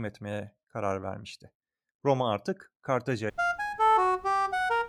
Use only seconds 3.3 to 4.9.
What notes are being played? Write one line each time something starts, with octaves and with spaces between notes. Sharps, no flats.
F5
G#5
A4
F#4
G4
F#5
A#4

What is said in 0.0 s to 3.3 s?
etmeye karar vermişti. Roma artık Kartaca